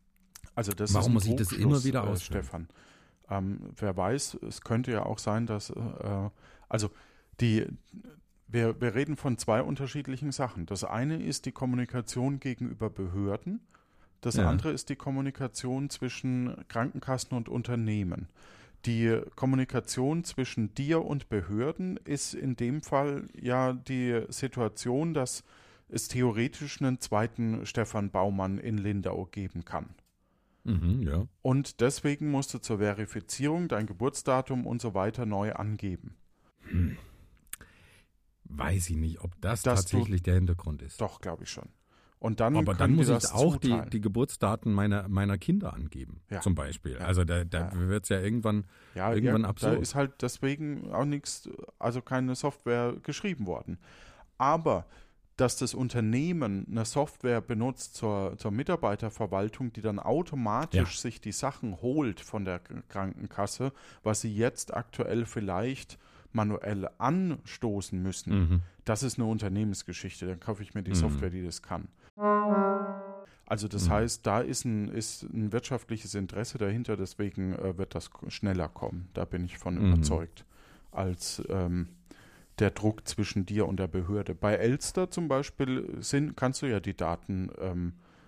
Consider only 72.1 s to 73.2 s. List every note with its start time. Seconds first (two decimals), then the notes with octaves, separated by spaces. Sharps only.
72.20 G#3
72.48 G3